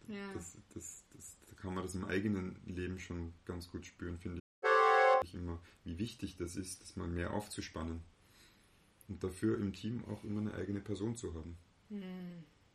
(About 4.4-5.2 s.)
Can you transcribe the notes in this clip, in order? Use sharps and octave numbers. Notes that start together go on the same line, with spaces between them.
G4 A4 C5 C#5 F#5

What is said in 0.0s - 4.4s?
Ja. Das, das, das, da kann man das im eigenen Leben schon ganz gut spüren, finde